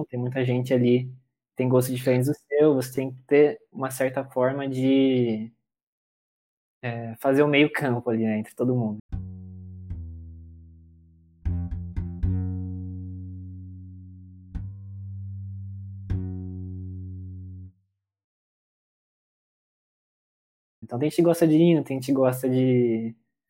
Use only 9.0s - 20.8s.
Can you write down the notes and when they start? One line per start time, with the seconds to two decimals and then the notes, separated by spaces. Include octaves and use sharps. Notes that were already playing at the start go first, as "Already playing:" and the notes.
9.12 F#2
9.90 E2
11.45 F2
11.71 F2
11.96 F2
12.23 F#2
14.55 G2
16.10 F#2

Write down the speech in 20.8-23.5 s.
Então tem gente que gosta de hino, tem gente que gosta de